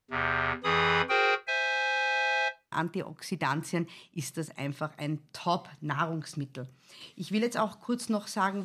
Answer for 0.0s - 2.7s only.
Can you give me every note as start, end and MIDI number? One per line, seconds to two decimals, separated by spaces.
0.11 0.52 40
0.11 0.52 48
0.64 1.01 41
0.64 1.01 52
0.64 1.01 68
0.64 1.01 83
0.64 1.01 87
1.09 1.34 66
1.09 1.34 68
1.09 1.34 70
1.09 1.34 72
1.09 1.34 79
1.47 2.48 72
1.47 2.48 76
1.47 2.48 80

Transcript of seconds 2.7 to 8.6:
Antioxidantien ist das einfach ein Top-Nahrungsmittel. Ich will jetzt auch kurz noch sagen,